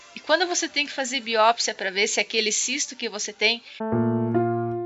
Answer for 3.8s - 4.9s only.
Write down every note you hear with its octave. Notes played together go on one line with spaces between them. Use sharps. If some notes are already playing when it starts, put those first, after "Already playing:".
Already playing: A3
A#2
F4